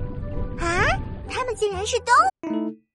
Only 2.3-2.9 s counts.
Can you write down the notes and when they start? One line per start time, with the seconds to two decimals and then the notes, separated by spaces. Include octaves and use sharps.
2.43 E4
2.47 D#4
2.50 A3
2.54 A4